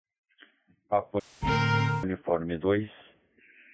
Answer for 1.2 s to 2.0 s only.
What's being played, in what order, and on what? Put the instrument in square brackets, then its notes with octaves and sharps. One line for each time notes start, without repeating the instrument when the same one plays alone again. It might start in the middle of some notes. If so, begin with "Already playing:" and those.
[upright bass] A2 [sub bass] D3 [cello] C4 A#4 [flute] A#5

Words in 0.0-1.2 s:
Papa